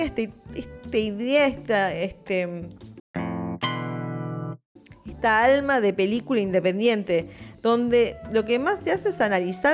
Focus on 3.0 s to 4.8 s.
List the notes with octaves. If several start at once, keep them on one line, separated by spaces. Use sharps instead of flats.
F2 A2
B2 D3 E3 B4 C6